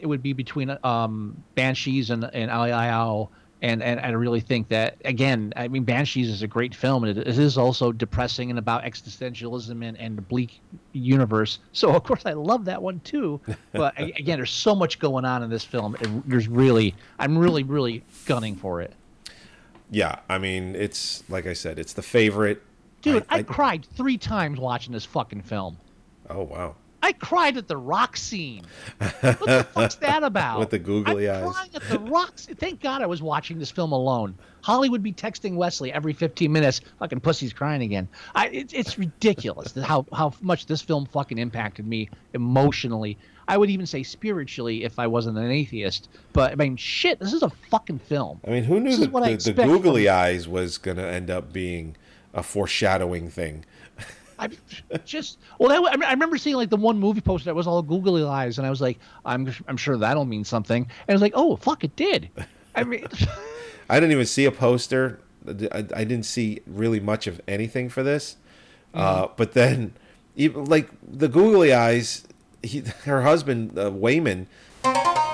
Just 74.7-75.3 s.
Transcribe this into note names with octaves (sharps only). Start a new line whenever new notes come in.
C4 C6
C#4 A#5
F4 C6
D#4 A#5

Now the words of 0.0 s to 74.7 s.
It would be between um, Banshees and and Ao and and I really think that again. I mean, Banshees is a great film, and it, it is also depressing and about existentialism and and the bleak universe. So of course, I love that one too. But again, there's so much going on in this film. And there's really, I'm really, really gunning for it. Yeah, I mean, it's like I said, it's the favorite. Dude, I, I- cried three times watching this fucking film. Oh wow, I cried at the rock scene. What the fuck's that about? With the googly I'm eyes. crying at the rock. scene. Thank God I was watching this film alone. Holly would be texting Wesley every 15 minutes. Fucking pussy's crying again. I, it's it's ridiculous how how much this film fucking impacted me emotionally. I would even say spiritually if I wasn't an atheist. But I mean, shit, this is a fucking film. I mean, who knew that the, the googly eyes was going to end up being a foreshadowing thing? I just well, that, I, mean, I remember seeing like the one movie poster that was all googly eyes, and I was like, I'm I'm sure that'll mean something. And I was like, oh fuck, it did. I mean, I didn't even see a poster. I, I didn't see really much of anything for this. Uh, but then, even like the googly eyes, he, her husband uh, Waymond